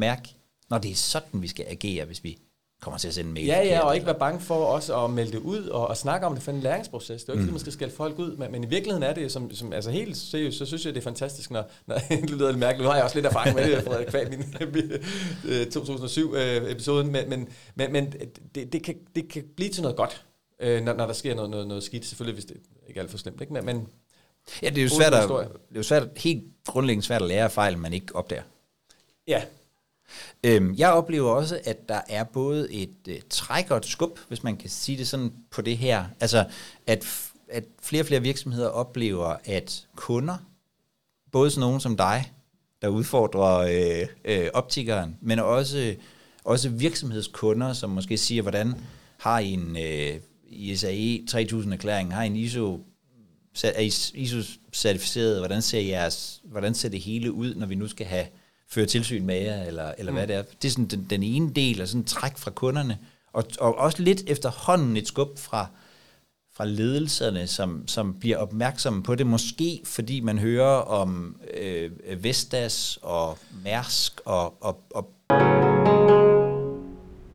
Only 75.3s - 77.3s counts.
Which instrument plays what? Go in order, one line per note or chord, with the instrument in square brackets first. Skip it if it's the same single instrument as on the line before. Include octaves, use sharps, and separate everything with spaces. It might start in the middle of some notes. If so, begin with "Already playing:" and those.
Already playing: [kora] A2 C#3 A3 B3 C#4
F#3
F#3
G#3
G#3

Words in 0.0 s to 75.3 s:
mærke, når det er sådan, vi skal agere, hvis vi kommer til at sende en mail. Ja, ja, og ikke være bange for også at melde det ud og, og snakke om det for en læringsproces. Det er jo ikke, Mm. fordi man skal skælde folk ud, men, men i virkeligheden er det, som, som altså helt seriøst, så synes jeg, det er fantastisk, når, når det lyder lidt mærkeligt. Nu har jeg også lidt erfaring med det, Frederik, kvad min øh, 2007-episoden, men, men, men, men det, det, kan, det kan blive til noget godt, øh, når, når der sker noget, noget, noget skidt. Selvfølgelig, hvis det ikke er alt for slemt, ikke? Men, men Ja, det er jo svært at, det er jo svært, helt grundlæggende svært at lære af fejl, man ikke opdager. ja, Øhm, jeg oplever også, at der er både et øh, træk og et skub, hvis man kan sige det sådan på det her. Altså, at, f- at flere og flere virksomheder oplever, at kunder, både sådan nogen som dig, der udfordrer øh, øh, optikeren, men også, også virksomhedskunder, som måske siger, hvordan har I en øh, ISAE 3000-erklæring, har I en ISO er ISO-certificeret, hvordan ser, jeres, hvordan ser det hele ud, når vi nu skal have føre tilsyn med jer, eller, eller mm. hvad det er. Det er sådan den, den ene del, og sådan en træk fra kunderne, og, og også lidt efterhånden et skub fra, fra ledelserne, som, som bliver opmærksomme på det, måske fordi man hører om øh, Vestas og Mærsk og, og, og,